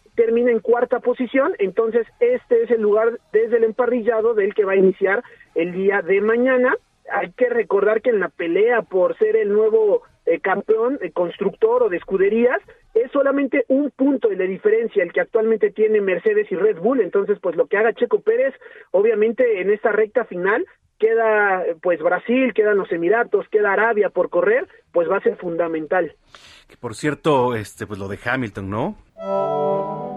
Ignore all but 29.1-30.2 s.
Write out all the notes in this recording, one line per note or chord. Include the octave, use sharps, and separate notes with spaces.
G3 E5
D3
G3
D#3
G#3
B3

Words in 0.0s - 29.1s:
termina en cuarta posición, entonces este es el lugar desde el emparrillado del que va a iniciar el día de mañana. Hay que recordar que en la pelea por ser el nuevo eh, campeón, eh, constructor o de escuderías, es solamente un punto de la diferencia el que actualmente tiene Mercedes y Red Bull, entonces pues lo que haga Checo Pérez, obviamente en esta recta final queda pues Brasil, quedan los Emiratos, queda Arabia por correr, pues va a ser fundamental. Que por cierto, este, pues lo de Hamilton, ¿no?